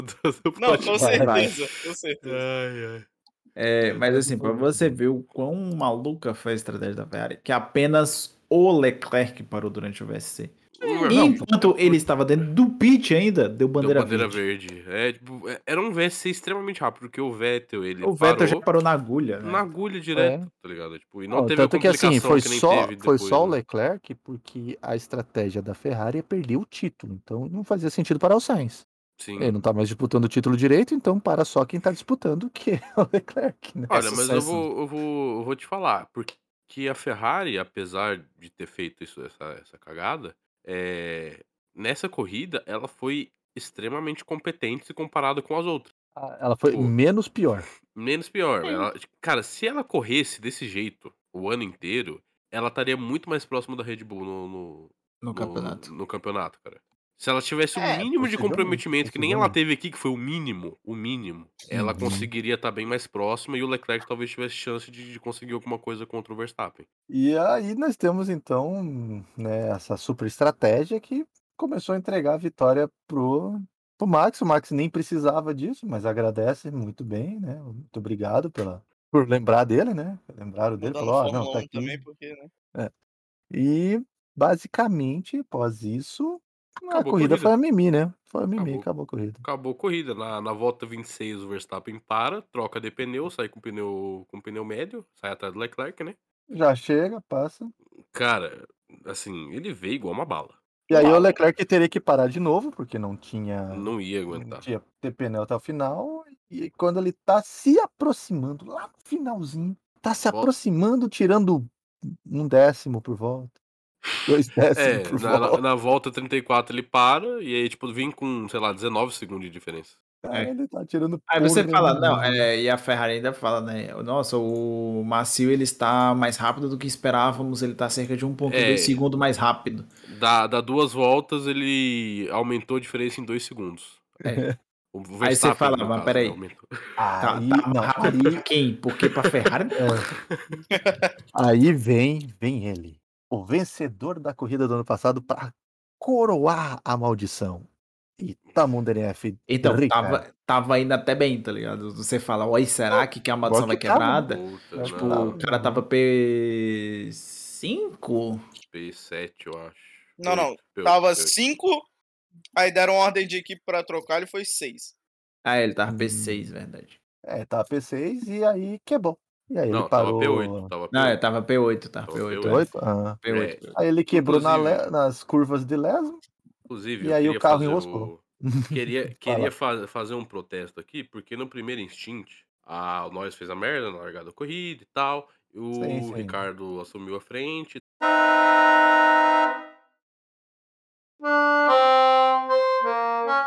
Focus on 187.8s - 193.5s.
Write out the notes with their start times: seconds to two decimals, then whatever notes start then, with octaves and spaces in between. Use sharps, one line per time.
188.02 C4 D#4 B4 E5 A#5
191.22 D4
191.68 C4
192.49 C5
192.83 A#3
193.26 C#4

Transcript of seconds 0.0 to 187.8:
do, do Não, com certeza, com certeza. Ai, ai. É, mas assim, pra você ver o quão maluca foi a estratégia da Ferrari, que apenas o Leclerc parou durante o VSC. Enquanto ele estava dentro do pit ainda, deu deu bandeira, bandeira verde. verde. É, tipo, é- era um VSC extremamente rápido, porque o Vettel, ele O Vettel parou já parou na agulha, né? na agulha direto, tá ligado? Tipo, e não Não, teve a tanto que assim, foi que só, foi depois, só o né? Leclerc, porque a estratégia da Ferrari é perder o título. Então não fazia sentido parar o Sainz. Sim. Ele não tá mais disputando o título direito, então para só quem tá disputando, que é o Leclerc, né? Olha, É mas eu vou, eu, vou, eu vou te falar, porque a Ferrari, apesar de ter feito isso, essa, essa cagada, é, nessa corrida ela foi extremamente competente se comparada com as outras. Ah, Ela foi Pô. menos pior. Menos pior. Ela- cara, se ela corresse desse jeito o ano inteiro, ela estaria muito mais próxima da Red Bull no, no, No campeonato. no campeonato, cara. Se ela tivesse o É, mínimo de comprometimento, que nem ela teve aqui, que foi o mínimo, o mínimo, ela Uhum. conseguiria estar bem mais próxima e o Leclerc talvez tivesse chance de, de conseguir alguma coisa contra o Verstappen. E aí nós temos então né, essa super estratégia que começou a entregar a vitória pro, pro Max. O Max nem precisava disso, mas agradece muito bem, né? Muito obrigado pela, por lembrar dele, né? Lembraram dele, falou, ó, não, tá 1 aqui. também, porque, né? E basicamente, após isso, a corrida, foi a Mimi, né? Foi a Mimi, Acabou. acabou, a corrida. Acabou a corrida. Na, na volta 26, o Verstappen para, troca de pneu, sai com pneu, com pneu médio, sai atrás do Leclerc, né? Já chega, passa. Cara, assim, ele veio igual uma bala. E aí o. Leclerc teria que parar de novo, porque não tinha. Não ia Não aguentar. tinha ter pneu até o final. E quando ele tá se aproximando, lá no finalzinho, tá se Volta. aproximando, tirando um décimo por volta. Dois décimos É, por na, volta. na volta 34 ele para e aí, tipo, vem com, sei lá, 19 segundos de diferença. Cara, É. ele tá tirando. Aí você porra fala, nenhuma. não, é, e a Ferrari ainda fala, né? Nossa, o Macio ele está mais rápido do que esperávamos, ele está cerca de 1,2 É. segundo mais rápido. Da, da duas voltas, ele aumentou a diferença em dois segundos. É. O Aí você fala, mas caso, peraí. né, aumentou. Tá, Aí, tá não, rápido aí, pra quem? Porque pra Ferrari? aí vem, vem ele. O vencedor da corrida do ano passado para coroar a maldição. E Tamunderef. Então, tava, tava indo até bem, tá ligado? Você fala, oi, será que, que a maldição vai que tava, quebrada? Puta, Tipo, não, o cara tava P5? P7, eu acho. Não, não. P8, Tava P8. 5, aí deram ordem de equipe pra trocar, ele foi 6. Ah, ele tava Hum. P6, verdade. É, tava P6 e aí quebrou. E aí Não, ele parou. tava P8. Tava Não, P8. é, tava P8, tava Tava P8. P8. é. P8? Ah. P8. É. Aí ele quebrou na le- nas curvas de leso. Inclusive, E aí o carro enroscou. Queria, queria fa- fazer um protesto aqui, porque no primeiro instinto, a, o Norris fez a merda na largada da corrida e tal. O Sim, sim. Ricardo assumiu a frente,